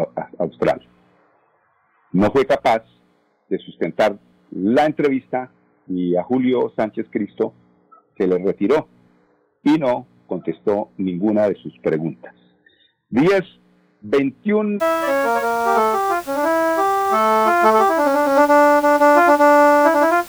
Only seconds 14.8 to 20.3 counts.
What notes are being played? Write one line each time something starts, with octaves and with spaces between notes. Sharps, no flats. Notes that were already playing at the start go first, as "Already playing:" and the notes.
Already playing: E4 E5
D5
C#4 C#5
A#3 A#4
C#5
A#3 A#4
G4
A3 A4
G4
F4
C#4
D4
E4
G4
A3 A4
F4
A3 A4
A4
G4
E4
D4
C#4
D4
C#4
D4
D4
D4
D4
F4
D4
D4
E4
D4
E4
F4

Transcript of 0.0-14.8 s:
austral. No fue capaz de sustentar la entrevista y a Julio Sánchez Cristo se le retiró y no contestó ninguna de sus preguntas. 10, 21